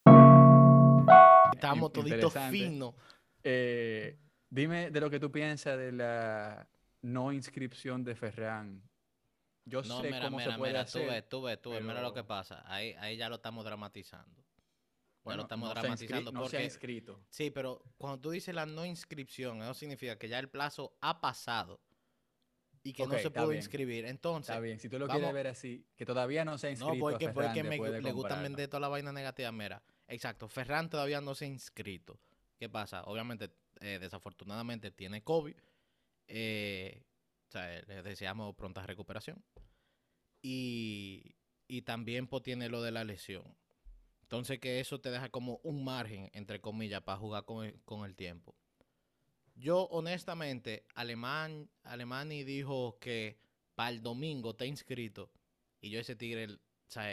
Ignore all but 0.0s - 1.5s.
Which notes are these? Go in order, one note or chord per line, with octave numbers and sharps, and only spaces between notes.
C#3 F3 A#3 E5 C#6
E5 F#5 C#6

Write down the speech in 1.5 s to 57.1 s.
estamos toditos finos. Eh, dime de lo que tú piensas de la no inscripción de Ferran. Yo No, sé mira, cómo mira, se puede mira, hacer. tú ves, tú ves, tú ves, mira lo que pasa. Ahí, ahí ya lo estamos dramatizando. ya Bueno, lo estamos no se ha dramatizando inscri- no se ha porque... inscrito. Sí, pero cuando tú dices la no inscripción, eso significa que ya el plazo ha pasado y que no se pudo inscribir. Entonces, Está bien, si tú lo vamos- quieres ver así, que todavía no se ha inscrito no, porque, a porque me, le comprarlo. vender toda la vaina negativa. Mira, exacto, Ferran todavía no se ha inscrito. ¿Qué pasa? Obviamente, eh, desafortunadamente tiene COVID. eh, o sea, le deseamos pronta recuperación. Y, y también pues, tiene lo de la lesión. Entonces que eso te deja como un margen, entre comillas, para jugar con el, con el tiempo. Yo, honestamente, Alemán, Alemani dijo que para el domingo está inscrito. Y yo ese tigre, o sea,